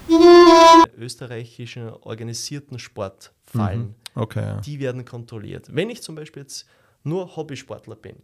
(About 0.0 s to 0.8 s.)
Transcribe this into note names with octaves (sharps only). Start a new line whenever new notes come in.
E4
F4
E4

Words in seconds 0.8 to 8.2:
österreichischen organisierten Sport fallen, mhm. okay, ja. die werden kontrolliert. Wenn ich zum Beispiel jetzt nur Hobbysportler bin,